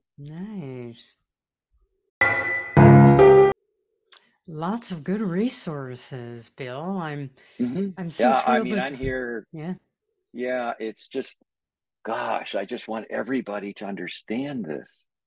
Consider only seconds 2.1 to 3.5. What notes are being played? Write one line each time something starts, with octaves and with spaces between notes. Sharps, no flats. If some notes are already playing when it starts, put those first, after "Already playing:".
B6
C#2
G4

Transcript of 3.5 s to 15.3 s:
Lots of good resources, Bill. I'm mm-hmm. I'm so yeah, thrilled. I mean, I'm here. Yeah. Yeah, it's just gosh, I just want everybody to understand this